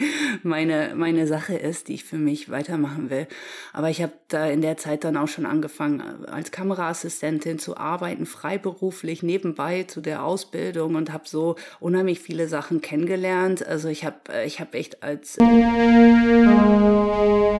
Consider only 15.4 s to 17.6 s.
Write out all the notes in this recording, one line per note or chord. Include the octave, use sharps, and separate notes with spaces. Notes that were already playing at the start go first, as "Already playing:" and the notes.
Already playing: A#3
A#3
G#3
G#3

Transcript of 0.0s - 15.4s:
meine, meine Sache ist, die ich für mich weitermachen will. Aber ich habe da in der Zeit dann auch schon angefangen, als Kameraassistentin zu arbeiten, freiberuflich nebenbei zu der Ausbildung und habe so unheimlich viele Sachen kennengelernt. Also ich habe ich hab echt als